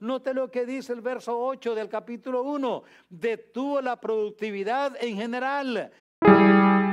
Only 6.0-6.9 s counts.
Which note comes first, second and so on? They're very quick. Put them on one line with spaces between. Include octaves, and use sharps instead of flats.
E4 G#4 G3